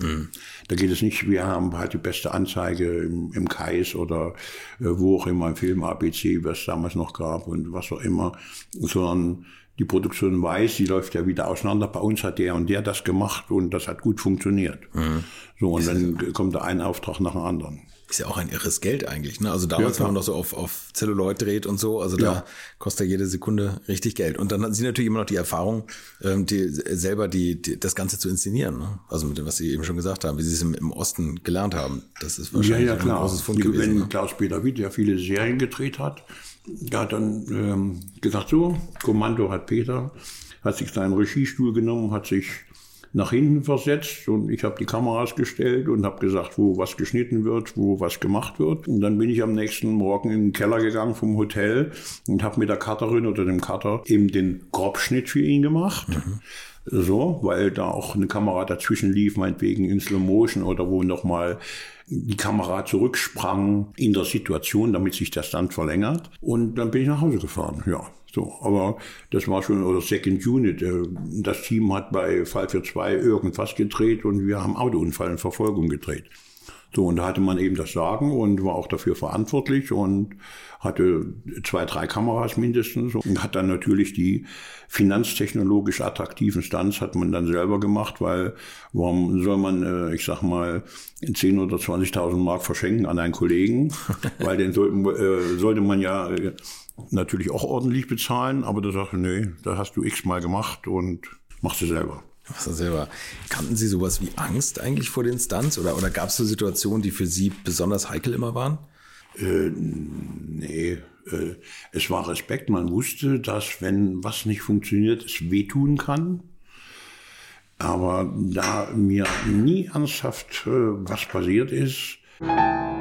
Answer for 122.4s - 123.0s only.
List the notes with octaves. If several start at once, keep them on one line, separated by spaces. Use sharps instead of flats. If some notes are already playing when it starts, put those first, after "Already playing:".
Already playing: C2 E3
G#5
E3 G5 A5